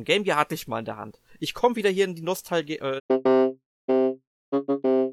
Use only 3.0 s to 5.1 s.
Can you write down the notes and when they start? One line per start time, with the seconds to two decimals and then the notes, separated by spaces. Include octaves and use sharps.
3.10 C3
3.25 C3
3.89 C3
4.53 C#3
4.68 C#3
4.84 C3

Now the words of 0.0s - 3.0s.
ein Game Gear hatte ich mal in der Hand. Ich komme wieder hier in die Nostalgie, äh,